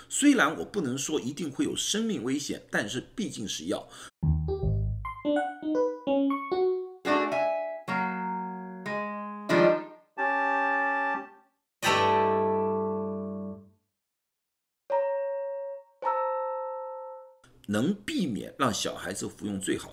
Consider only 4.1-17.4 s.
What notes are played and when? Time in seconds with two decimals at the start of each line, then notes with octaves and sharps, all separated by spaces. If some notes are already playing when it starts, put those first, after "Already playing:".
4.23 D#2
4.48 G4
4.63 G#1
5.05 C6
5.25 D4
5.36 F#5
5.63 D#4
5.75 B4
6.07 C#4
6.30 C#6
6.52 F#4
7.05 A3 D4 F#4 G#4
7.32 E5 G#5
7.88 F#3 A#3
8.86 G#3
9.49 D#3 F3 G3 G#3 D4 D#4
10.18 C#4 G4 A5
11.83 G2 A3 E4 G4 D5 D#5
14.90 C#5 A#5
16.02 C5 A5 A#5 E6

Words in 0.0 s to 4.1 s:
虽然我不能说一定会有生命危险，但是毕竟是药，